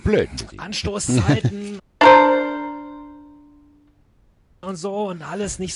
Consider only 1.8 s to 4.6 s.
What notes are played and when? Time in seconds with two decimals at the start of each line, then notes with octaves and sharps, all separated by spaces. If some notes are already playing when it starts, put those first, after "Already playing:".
2.01 D4 A#4 C5